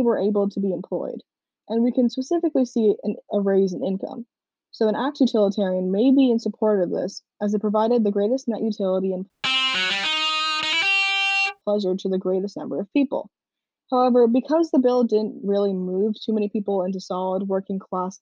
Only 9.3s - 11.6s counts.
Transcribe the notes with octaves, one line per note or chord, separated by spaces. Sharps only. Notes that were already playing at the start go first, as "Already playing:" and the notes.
C4
F#3
G3
D#4
D#4
E4
G4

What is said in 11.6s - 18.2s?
pleasure to the greatest number of people. However, because the bill didn't really move too many people into solid working class